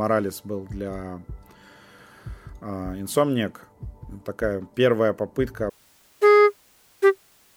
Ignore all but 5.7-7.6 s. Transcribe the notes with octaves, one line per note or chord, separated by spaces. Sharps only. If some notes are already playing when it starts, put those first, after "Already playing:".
G#4
G4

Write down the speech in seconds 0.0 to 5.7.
Моралес был для uh, Insomniac такая первая попытка